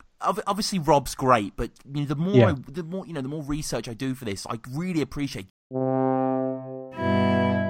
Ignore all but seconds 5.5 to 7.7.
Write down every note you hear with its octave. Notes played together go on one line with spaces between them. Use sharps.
C3
G2 B2 E4